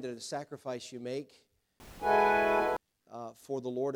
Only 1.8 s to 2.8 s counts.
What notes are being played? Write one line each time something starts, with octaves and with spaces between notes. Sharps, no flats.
G#3 E4 F#4 A4 B4 G#5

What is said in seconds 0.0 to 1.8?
that a sacrifice you make